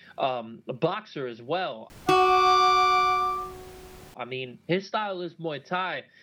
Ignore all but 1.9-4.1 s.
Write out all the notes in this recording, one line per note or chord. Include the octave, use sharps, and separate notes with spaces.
F#4 F#5 D6